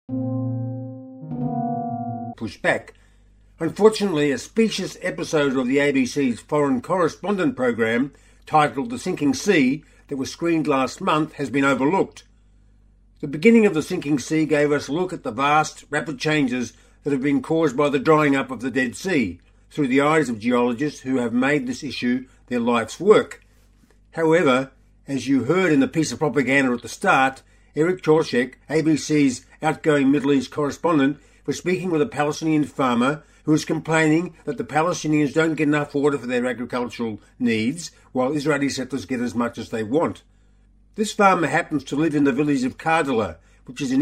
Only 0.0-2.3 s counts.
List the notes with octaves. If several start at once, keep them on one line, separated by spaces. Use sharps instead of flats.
A#2 C4
D#3
D3 B3
C#3 A#3
D#3
B2
A#2
A2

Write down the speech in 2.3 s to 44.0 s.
push back. Unfortunately, a specious episode of the ABC's foreign correspondent program titled The Sinking Sea that was screened last month has been overlooked. The beginning of the sinking sea gave us a look at the vast, rapid changes that have been caused by the drying up of the Dead Sea through the eyes of geologists who have made this issue their life's work. However, as you heard in the piece of propaganda at the start, Eric Tlozek, ABC's outgoing Middle East correspondent, was speaking with a Palestinian farmer who is complaining that the Palestinians don't get enough water for their agricultural needs, while Israeli settlers get as much as they want. This farmer happens to live in the village of Kardala, which is in